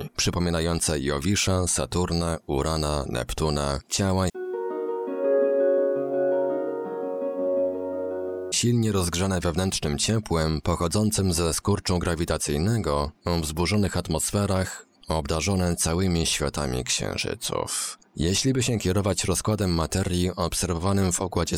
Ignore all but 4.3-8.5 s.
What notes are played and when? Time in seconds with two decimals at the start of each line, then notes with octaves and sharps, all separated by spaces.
4.34 F#4
4.53 A#4
4.70 D#4
4.88 A#4
5.07 C#4
5.24 G#4
5.41 C#4
5.60 F#4
5.77 D#4
5.95 C#3
6.13 F#4
6.32 A#4
6.49 D#4
6.67 A#4
6.85 F#3
7.02 C#4
7.21 C#4
7.38 F#2
7.56 C#4
7.75 A#4
7.92 D#4
8.10 F#4
8.27 D#4